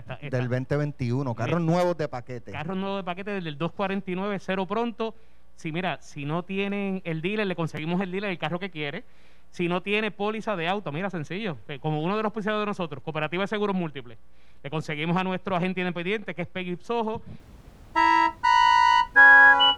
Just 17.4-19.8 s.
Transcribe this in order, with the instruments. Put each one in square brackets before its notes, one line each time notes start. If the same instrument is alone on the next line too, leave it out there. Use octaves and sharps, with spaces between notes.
[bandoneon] E4 E5 A#5
A#5 B5 F#6
[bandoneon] C#4 B4 [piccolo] G#6
[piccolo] F#7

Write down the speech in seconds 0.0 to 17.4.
está, está- del 2021, carros nuevos de paquete. Carros nuevos de paquete desde el 249, cero pronto. Si mira, si no tienen el dealer, le conseguimos el dealer el carro que quiere. Si no tiene póliza de auto, mira, sencillo. eh, Como uno de los auspiciados de nosotros, Cooperativa de Seguros Múltiples, le conseguimos a nuestro agente independiente, que es Peggy Sojo,